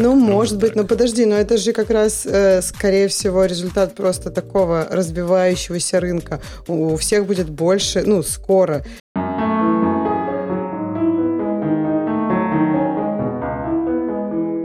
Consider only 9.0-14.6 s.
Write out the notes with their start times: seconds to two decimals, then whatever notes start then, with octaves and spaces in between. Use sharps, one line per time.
9.16 F#2
9.38 A3
9.61 E3
9.82 F#2
10.05 G#4
10.28 C#4
10.50 F#3
10.72 G#2
10.95 E4
11.18 B3
11.39 G#3
11.62 D#3
11.85 D#4
12.07 A3
12.30 F#3
12.52 D#3
12.74 C#4
12.97 G#3
13.19 B2
13.42 C#2
13.64 E4
13.87 B3
14.08 G#3
14.31 E3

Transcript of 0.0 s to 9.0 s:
Ну, ровно может быть, так. но подожди, но это же как раз, э, скорее всего, результат просто такого разбивающегося рынка. У, всех будет больше, ну, скоро,